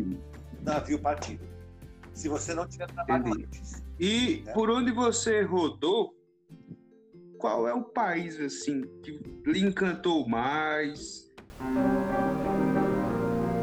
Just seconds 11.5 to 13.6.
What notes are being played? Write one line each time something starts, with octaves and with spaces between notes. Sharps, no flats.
C3
G3 C#4 G4
C3
G3 C#4 G4
D#3
G3 C4 D#4 G4
D#3
G3 C4 D#4 G4
A#2
F3 A#3
A#2
F3 A#3